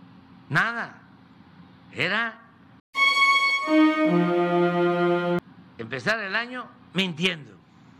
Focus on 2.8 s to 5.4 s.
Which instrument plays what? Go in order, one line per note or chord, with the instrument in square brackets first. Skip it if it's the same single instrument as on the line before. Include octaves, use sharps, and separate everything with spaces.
[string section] C#6
D#4
F3